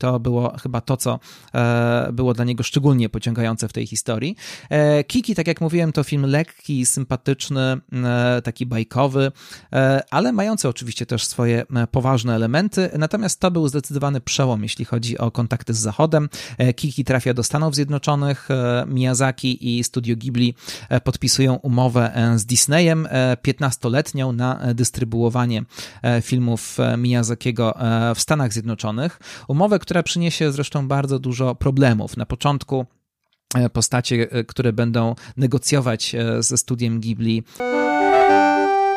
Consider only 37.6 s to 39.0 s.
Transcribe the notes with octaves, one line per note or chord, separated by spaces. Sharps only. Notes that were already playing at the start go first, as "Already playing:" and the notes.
Already playing: B3 F#5
D4
G4
E5
F#5
D4 G5
G4